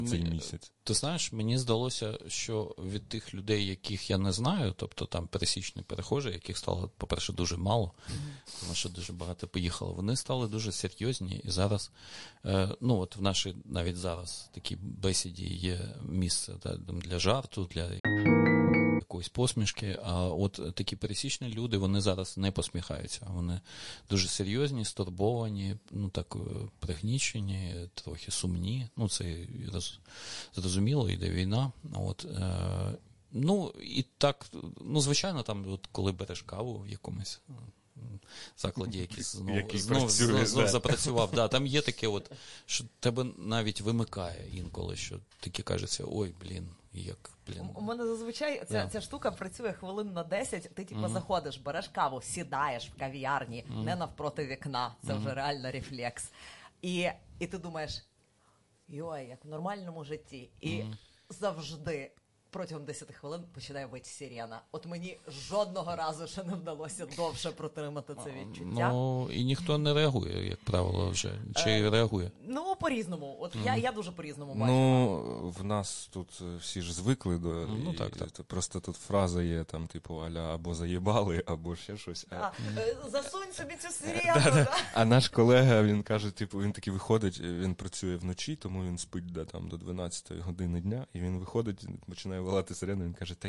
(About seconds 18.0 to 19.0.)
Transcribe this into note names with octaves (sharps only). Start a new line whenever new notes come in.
G#2 A#6
E3 A#3 C#7
G#2 B6
E3 A#3
C#7